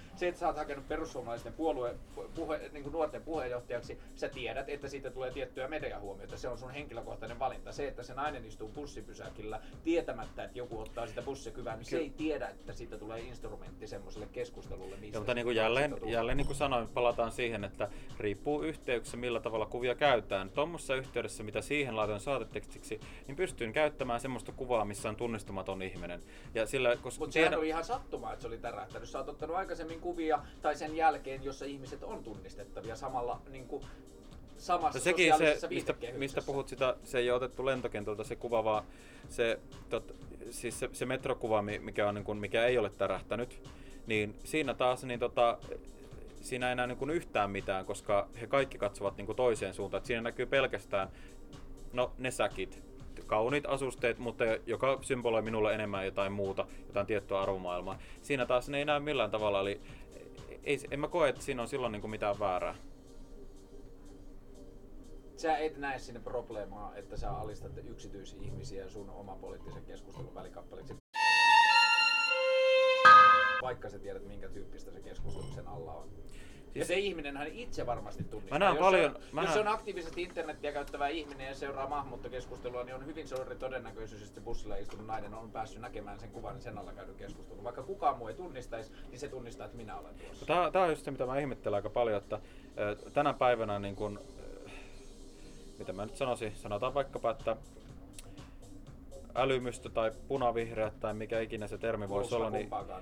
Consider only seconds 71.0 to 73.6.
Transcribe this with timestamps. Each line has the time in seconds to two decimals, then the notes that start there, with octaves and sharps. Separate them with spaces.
71.17 A5 A#5
71.72 F6
72.32 C5
73.05 D#6 G6 G#6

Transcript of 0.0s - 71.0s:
Se, että sä oot hakenut perussuomalaisten puolue, puhe, niin kuin nuorten puheenjohtajaksi, sä tiedät, että siitä tulee tiettyä mediahuomiota. Se on sun henkilökohtainen valinta. Se, että se nainen istuu bussipysäkillä tietämättä, että joku ottaa sitä bussikyvää, niin se ei tiedä, että siitä tulee instrumentti semmoiselle keskustelulle. Mistä Ja, mutta niin kuin jälleen, jälleen niin kuin sanoin, palataan siihen, että riippuu yhteyksissä, millä tavalla kuvia käytetään. Tuommoisessa yhteydessä, mitä siihen laitoin saatetekstiksi, niin pystyn käyttämään semmoista kuvaa, missä on tunnistamaton ihminen. Ja sillä, koska Mutta sehän oli ihan sattumaa, että se oli tärähtänyt. Sä oot ottanut aikaisemmin kuvia tai sen jälkeen, jossa ihmiset on tunnistettavia samalla niin kuin, samassa No sekin se, sosiaalisessa mistä, mistä puhut sitä, se ei ole otettu lentokentältä se kuva, vaan se, tot, siis se, se metrokuva, mi- mikä, on, niin kuin, mikä ei ole tärähtänyt, niin siinä taas niin tota, siinä ei näy niin yhtään mitään, koska he kaikki katsovat niin kuin toiseen suuntaan. Et siinä näkyy pelkästään no, ne säkit. kauniit asusteet, mutta joka symboloi minulle enemmän jotain muuta, jotain tiettyä arvomaailmaa. Siinä taas ne ei näy millään tavalla, eli ei, en mä koe, että siinä on silloin niin kuin mitään väärää. Sä et näe sinne probleemaa, että sä alistat yksityisiä ihmisiä sun oma poliittisen keskustelun välikappaleeksi,